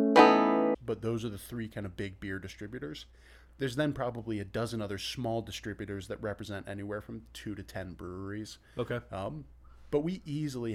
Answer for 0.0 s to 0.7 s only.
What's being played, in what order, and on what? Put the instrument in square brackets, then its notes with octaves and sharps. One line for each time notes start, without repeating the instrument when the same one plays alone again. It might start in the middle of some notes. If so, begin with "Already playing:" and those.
Already playing: [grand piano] A3 C#4
[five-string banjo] E3 B3 D#4 A4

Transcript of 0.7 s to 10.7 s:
but those are the three kind of big beer distributors. There's then probably a dozen other small distributors that represent anywhere from two to ten breweries. Okay. Um, but we easily